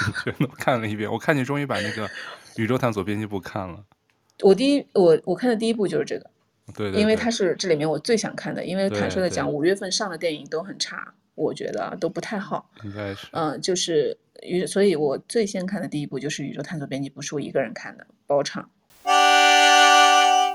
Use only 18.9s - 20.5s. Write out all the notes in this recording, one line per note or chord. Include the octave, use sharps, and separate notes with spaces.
D4 G4 F#5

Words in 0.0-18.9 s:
全都看了一遍。我看你终于把那个《宇宙探索编辑部》看了。我第一我我看的第一部就是这个，对，对，对，因为它是这里面我最想看的。因为坦率的讲，五月份上的电影都很差，我觉得都不太好。应该是，嗯，就是。宇，所以我最先看的第一部就是《宇宙探索编辑不》，是我一个人看的，包场。